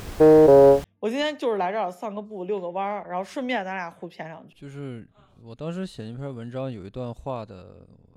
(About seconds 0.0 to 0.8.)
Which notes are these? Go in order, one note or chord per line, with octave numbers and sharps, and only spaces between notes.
D#3
C#3